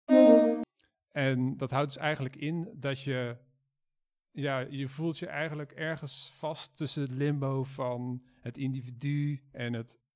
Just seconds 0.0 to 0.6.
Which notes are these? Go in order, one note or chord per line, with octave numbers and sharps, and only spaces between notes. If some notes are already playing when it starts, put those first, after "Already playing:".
C4 D#4
A#3
A#3